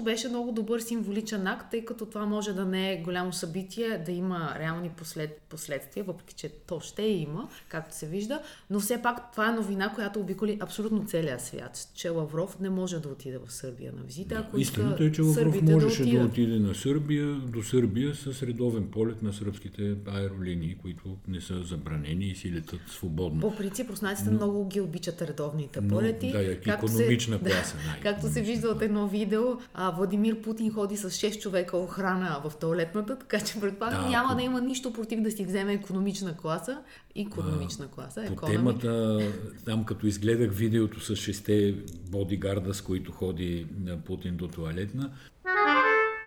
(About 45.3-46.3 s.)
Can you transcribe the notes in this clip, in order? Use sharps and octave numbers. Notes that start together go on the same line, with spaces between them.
F#4
G#4
D4
C5
A4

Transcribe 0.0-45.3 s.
беше много добър символичен акт, тъй като това може да не е голямо събитие, да има реални послед, последствия, въпреки че то ще има, както се вижда, но все пак това е новина, която обиколи абсолютно целия свят, че Лавров не може да отиде в Сърбия на визита. Ако Истината е, че Лавров можеше да, да отиде на Сърбия, до Сърбия с редовен полет на сръбските аеролинии, които не са забранени и си летат свободно. По принцип, руснаците но, много ги обичат редовните полети. Но, да, економична се, класа. Да, както се вижда от едно видео, а, Владимир Путин ходи с 6 човека охрана в туалетната, така че предполагам да, няма ако... да има нищо против да си вземе економична класа. Економична класа. По темата, там като изгледах видеото с шесте бодигарда, с които ходи Путин до туалетна,